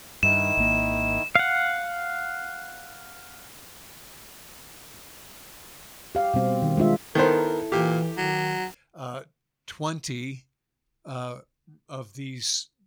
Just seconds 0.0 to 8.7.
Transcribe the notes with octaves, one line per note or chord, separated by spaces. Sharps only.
G2 D#3 E4 E7
G#1 A#3
F5 F#5
G4 F5
B2 G3 C4
D#3
G#3 D4 F4 E5
D#3 B3 E4 A4 A#4 C5
A#2 E3 G4
D#3 F#3